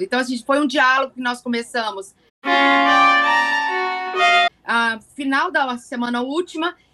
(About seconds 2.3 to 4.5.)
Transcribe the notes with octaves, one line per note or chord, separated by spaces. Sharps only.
C#4 F4
D5 G5
A5 A#5
F#4
D#5 F5